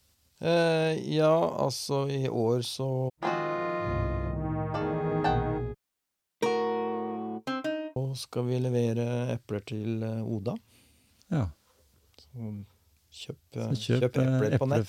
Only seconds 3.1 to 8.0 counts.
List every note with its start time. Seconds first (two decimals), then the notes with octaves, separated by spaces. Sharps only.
3.23 D#3 F3 G#3 C4 F4 F#4 D#5
3.82 G1 C2 G#2
4.22 A2 D#3
4.74 A1 E2 G#4 A4 D5 F5
5.24 A#1 B2 F#5 G5 A5
6.42 A2 F#4 A#4
7.47 C4
7.64 D#4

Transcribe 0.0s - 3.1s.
Eh, ja, altså i år så